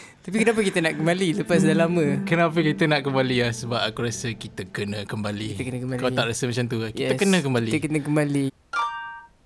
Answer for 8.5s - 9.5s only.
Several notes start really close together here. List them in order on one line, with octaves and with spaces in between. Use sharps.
F6 D6 A#5 G6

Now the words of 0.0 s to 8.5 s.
Tapi kenapa kita nak kembali lepas dah lama? Kenapa kita nak kembali lah Sebab aku rasa kita kena kembali Kita kena kembali. Kau tak rasa macam tu ke? Kita Yes. kena kembali Kita kena kembali.